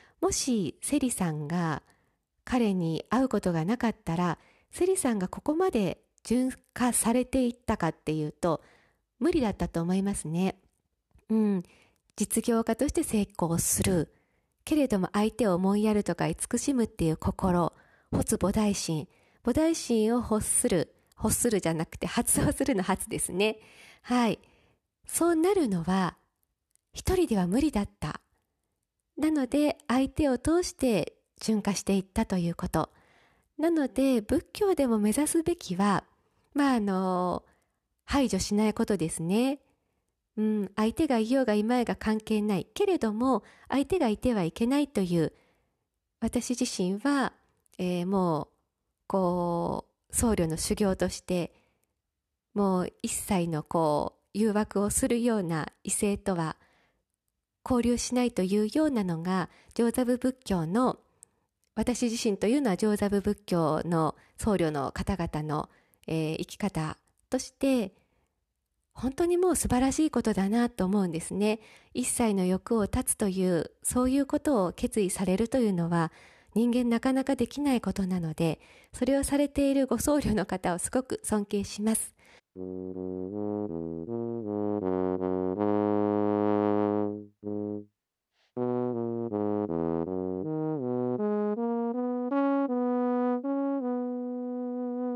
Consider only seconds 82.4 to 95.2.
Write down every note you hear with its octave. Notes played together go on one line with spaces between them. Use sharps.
F#2
F#2
G#2
E2
A#2
G#2
F#2
F#2
G#2
G#2
B2
A#2
G#2
E2
F#2
D#3
B2
G#3
A#3
B3
C#4
B3
C#4
B3